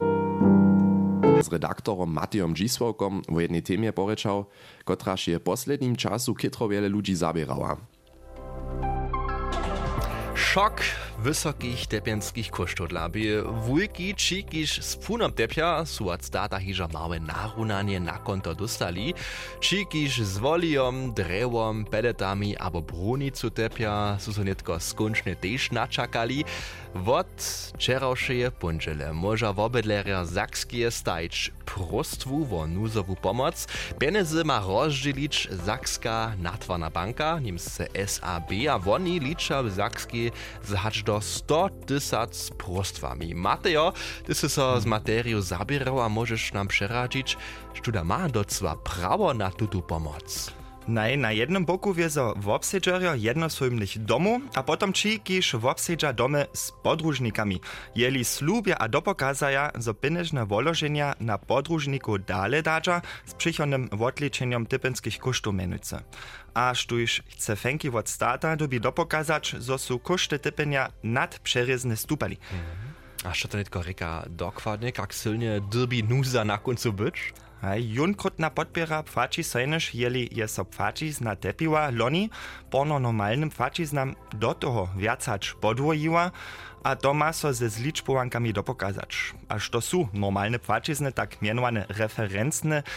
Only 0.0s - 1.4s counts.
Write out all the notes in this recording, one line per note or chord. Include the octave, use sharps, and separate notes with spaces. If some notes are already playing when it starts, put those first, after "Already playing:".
Already playing: G2 E3 G3 A#4
G2 E3 G3
C#3 E3 A4